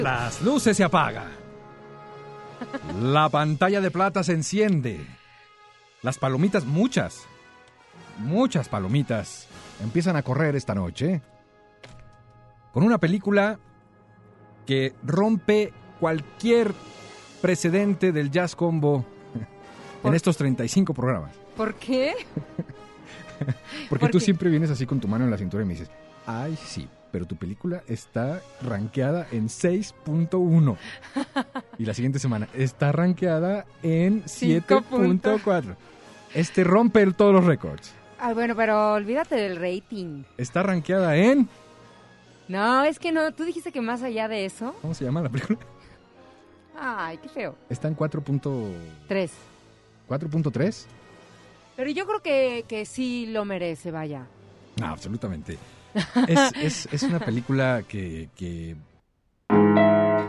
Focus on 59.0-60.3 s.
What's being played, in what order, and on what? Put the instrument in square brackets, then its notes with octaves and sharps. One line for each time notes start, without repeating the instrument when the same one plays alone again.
[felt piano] G#2 E3
[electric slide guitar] E5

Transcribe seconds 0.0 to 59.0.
Las luces se apagan. La pantalla de plata se enciende. Las palomitas, muchas, muchas palomitas, empiezan a correr esta noche. Con una película que rompe cualquier precedente del jazz combo en ¿Por- estos 35 programas. ¿Por qué? Porque ¿Por tú qué? siempre vienes así con tu mano en la cintura y me dices, ay sí, pero tu película está rankeada en 6.1. y la siguiente semana está rankeada en Cinco puntos. 7.4. Este rompe todos los récords. Ay, bueno, pero olvídate del rating. Está rankeada en... No, es que no. Tú dijiste que más allá de eso. ¿Cómo se llama la película? Ay, qué feo. Está en 4.4.3. Tres. Pero yo creo que, que sí lo merece, vaya. No, absolutamente. Es, es- es una película que, que